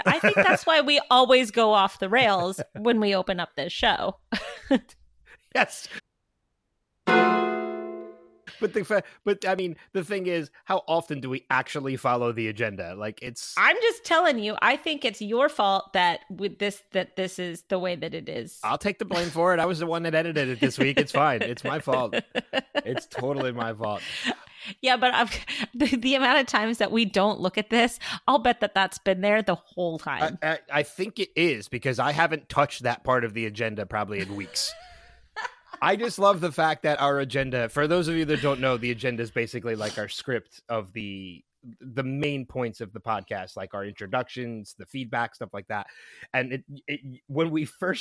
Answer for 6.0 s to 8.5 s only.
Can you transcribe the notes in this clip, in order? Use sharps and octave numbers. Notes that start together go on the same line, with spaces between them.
A3 F4 F#4 G#4 B4